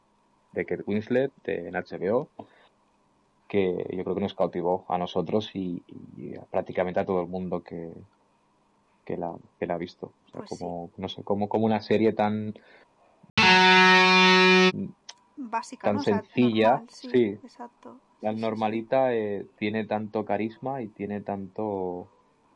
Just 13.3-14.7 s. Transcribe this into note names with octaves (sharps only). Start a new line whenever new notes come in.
A3
F#3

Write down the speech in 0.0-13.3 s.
de, de Kate Winslet, de HBO, que yo creo que nos cautivó a nosotros y, y a prácticamente a todo el mundo que, que, la, que la ha visto. O sea, Pues como, no sé, como, como una serie tan,